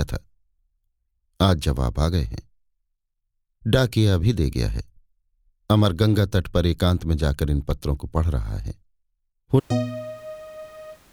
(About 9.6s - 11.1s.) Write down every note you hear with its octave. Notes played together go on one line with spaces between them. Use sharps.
A#2 B3 D#5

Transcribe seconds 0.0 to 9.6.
था। आज जवाब आ गए हैं। डाकिया भी दे गया है। अमर गंगा तट पर एकांत में जाकर इन पत्रों को पढ़ रहा है। वो